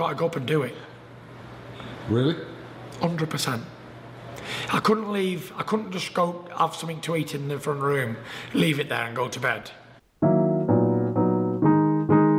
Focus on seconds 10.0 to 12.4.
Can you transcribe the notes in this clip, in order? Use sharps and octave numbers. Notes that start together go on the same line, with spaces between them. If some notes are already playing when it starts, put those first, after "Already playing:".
D#3 F#3 A#3 E4
A#2 F#3 B3 D#4
A#2 F#3 B3 D#4
D#3 G#3 D#4
D#3 G#3 D#4